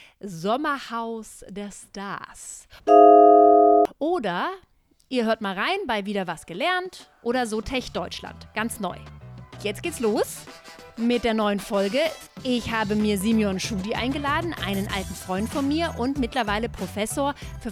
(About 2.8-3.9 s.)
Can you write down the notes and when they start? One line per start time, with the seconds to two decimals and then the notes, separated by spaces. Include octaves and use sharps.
2.87 D#4 G#4 C5 E5 F5 D#6